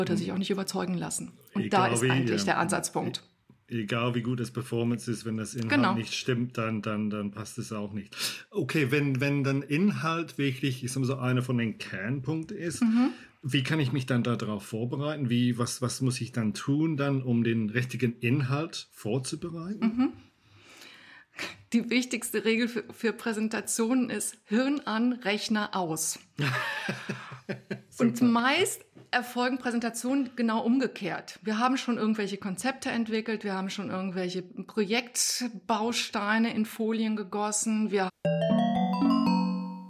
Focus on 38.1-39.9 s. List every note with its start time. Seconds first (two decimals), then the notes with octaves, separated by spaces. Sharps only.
38.25 E3 D5
38.41 E5
38.50 G3 A#3
38.58 F5
38.75 F#3 F#5
38.93 B5
39.01 A#3 C#4
39.10 C6
39.26 F#3 A#5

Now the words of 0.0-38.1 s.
wird er sich auch nicht überzeugen lassen. Und ich da ist eigentlich der Ansatzpunkt. Egal wie gut das Performance ist, wenn das Inhalt genau. nicht stimmt, dann, dann, dann passt es auch nicht. Okay, wenn, wenn dann Inhalt wirklich, ich sag mal so, einer von den Kernpunkten ist, mhm. wie kann ich mich dann darauf vorbereiten? Wie, was, was muss ich dann tun, dann, um den richtigen Inhalt vorzubereiten? Mhm. Die wichtigste Regel für, für Präsentationen ist Hirn an, Rechner aus. Und meist erfolgen Präsentationen genau umgekehrt. Wir haben schon irgendwelche Konzepte entwickelt, wir haben schon irgendwelche Projektbausteine in Folien gegossen, wir